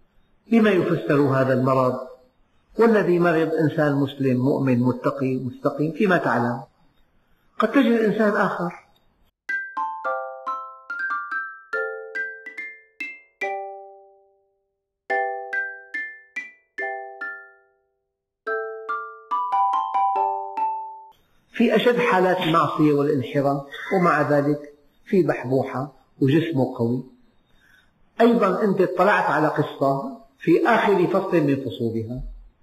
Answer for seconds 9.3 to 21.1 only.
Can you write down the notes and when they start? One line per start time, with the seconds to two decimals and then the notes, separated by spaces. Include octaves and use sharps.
9.49 G6 B6
9.77 A5 C6
10.05 C5 E5 G5 D6 F6
10.47 C6 E6
10.90 F6
10.99 G6
11.10 D6 F6
11.31 E6 G6
11.73 A4 C5 E5 G5 F6 A6
12.15 G6 B6
12.46 B6
12.58 A6 C7
13.00 C7 E7
13.41 G4 D5 G5 B6 D7
15.10 G4 B4 E5 G5 A6 C7
15.53 G6 B6
15.94 A6 C7
16.36 B6 D7
16.78 G4 B4 E5 G5 A6 C7
17.21 F6 A6
18.47 A4 E5 G5 E6 G6
18.89 D6 F6
19.31 B5 D6
19.52 G5 B5
19.73 A5 C6
19.94 G5 B5
20.15 G4 D5 G5 A5
20.57 A5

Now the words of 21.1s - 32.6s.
في أشد حالات المعصية والانحراف ومع ذلك في بحبوحة وجسمه قوي. أيضا أنت اطلعت على قصة في آخر فصل من فصولها